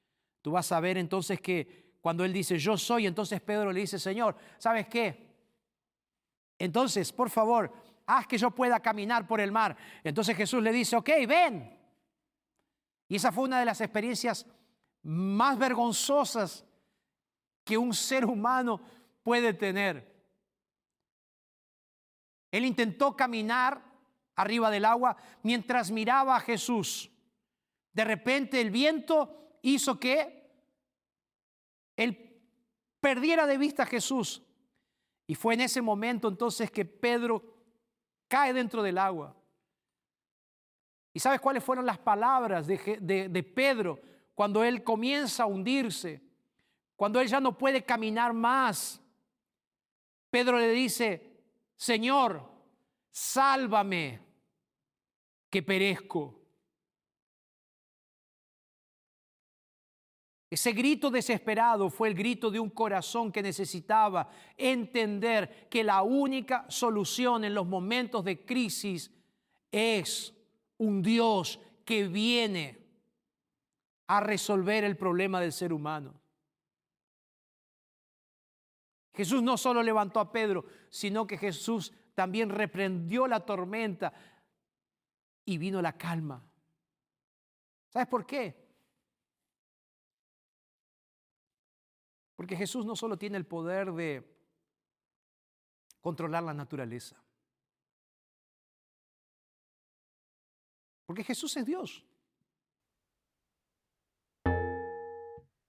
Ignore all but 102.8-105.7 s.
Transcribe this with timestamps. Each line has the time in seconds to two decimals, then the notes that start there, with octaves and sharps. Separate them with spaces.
104.46 F2 A#4 G#5 A6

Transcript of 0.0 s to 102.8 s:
Tú vas a ver entonces que cuando él dice, yo soy, entonces Pedro le dice, Señor, ¿sabes qué? Entonces, por favor, haz que yo pueda caminar por el mar. Entonces Jesús le dice, ok, ven. Y esa fue una de las experiencias más vergonzosas que un ser humano puede tener. Él intentó caminar arriba del agua mientras miraba a Jesús. De repente el viento hizo que él perdiera de vista a Jesús. Y fue en ese momento entonces que Pedro cae dentro del agua. ¿Y sabes cuáles fueron las palabras de, de Pedro cuando él comienza a hundirse? Cuando él ya no puede caminar más, Pedro le dice, Señor, sálvame, que perezco. Ese grito desesperado fue el grito de un corazón que necesitaba entender que la única solución en los momentos de crisis es un Dios que viene a resolver el problema del ser humano. Jesús no solo levantó a Pedro, sino que Jesús también reprendió la tormenta y vino la calma. ¿Sabes por qué? Porque Jesús no solo tiene el poder de controlar la naturaleza. Porque Jesús es Dios.